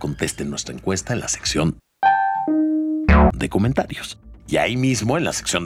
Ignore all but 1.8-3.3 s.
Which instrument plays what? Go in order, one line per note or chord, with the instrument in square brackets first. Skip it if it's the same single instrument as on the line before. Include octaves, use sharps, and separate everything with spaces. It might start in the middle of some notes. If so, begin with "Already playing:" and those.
[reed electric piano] G5 A5
D#4
[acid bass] D2 [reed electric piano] F#3 A3